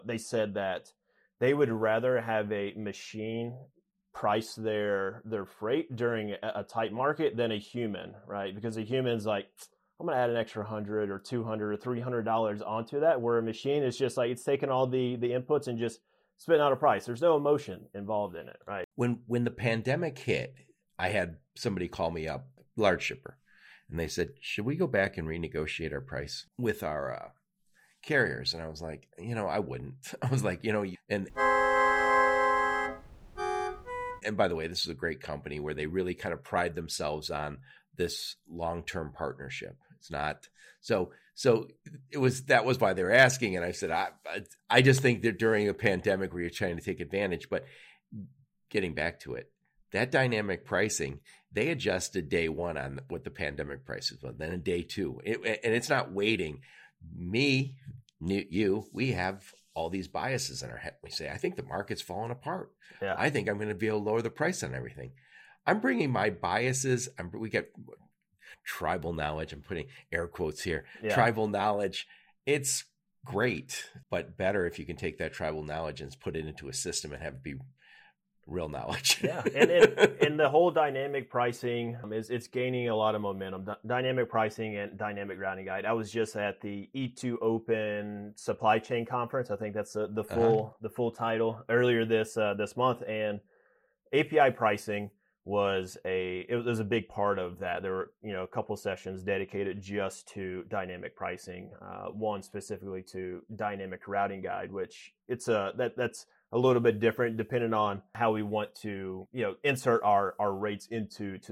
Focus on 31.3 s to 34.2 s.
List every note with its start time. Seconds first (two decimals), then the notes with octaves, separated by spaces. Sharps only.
31.37 C4 G#4 C5 C#5 E5 C6
33.38 F#4 G#4 D6 G6
33.86 B4